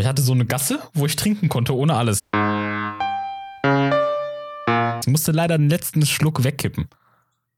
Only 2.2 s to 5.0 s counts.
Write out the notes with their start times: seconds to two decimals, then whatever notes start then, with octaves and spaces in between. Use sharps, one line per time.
2.33 G#2
3.00 G5
3.64 C#3
3.91 D5
4.67 A#2